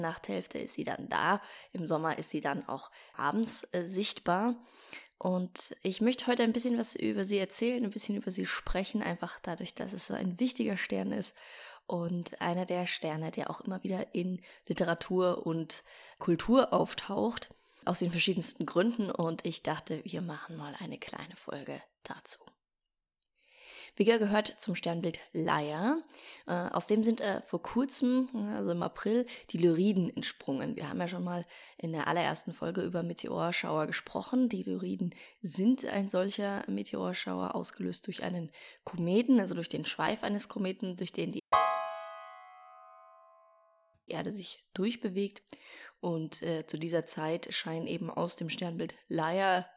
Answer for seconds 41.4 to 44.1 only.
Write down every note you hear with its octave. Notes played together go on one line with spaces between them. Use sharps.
E5 F#5 G#5 C6 C#6 D#6